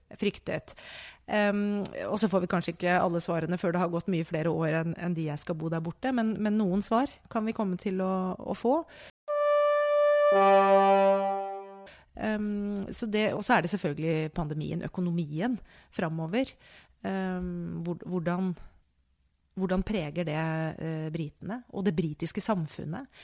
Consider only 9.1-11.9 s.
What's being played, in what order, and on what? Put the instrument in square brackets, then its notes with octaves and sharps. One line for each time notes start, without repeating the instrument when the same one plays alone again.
[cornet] D5
[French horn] G3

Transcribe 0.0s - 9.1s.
fryktet? Um, og så får vi kanskje ikke alle svarene før det har gått mye flere år enn en de jeg skal bo der borte, men, men, noen svar kan vi komme til å, å få.